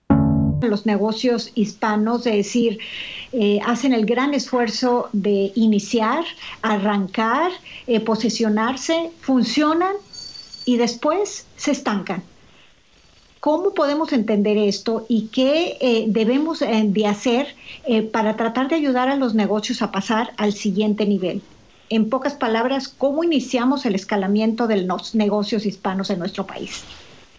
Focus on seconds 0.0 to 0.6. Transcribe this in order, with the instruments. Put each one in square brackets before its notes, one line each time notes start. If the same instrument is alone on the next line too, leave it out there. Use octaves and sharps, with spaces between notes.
[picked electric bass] F#1 E2 D3 A3 C#4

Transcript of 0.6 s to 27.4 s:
los negocios hispanos, de decir, hacen el gran esfuerzo de iniciar, arrancar, posesionarse, funcionan y después se estancan. ¿Cómo podemos entender esto y qué eh, debemos eh, de hacer eh, para tratar de ayudar a los negocios a pasar al siguiente nivel? En pocas palabras, ¿cómo iniciamos el escalamiento de los negocios hispanos en nuestro país?